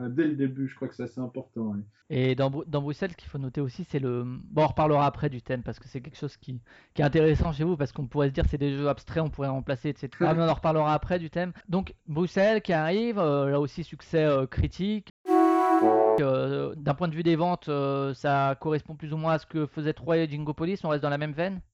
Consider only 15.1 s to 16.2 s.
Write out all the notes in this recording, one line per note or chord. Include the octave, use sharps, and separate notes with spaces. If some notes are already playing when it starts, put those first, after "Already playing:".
E4 F#4
A2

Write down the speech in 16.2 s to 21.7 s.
euh, D'un point de vue des ventes, ça correspond plus ou moins à ce que faisait Troy et Jingopolis. On reste dans la même veine?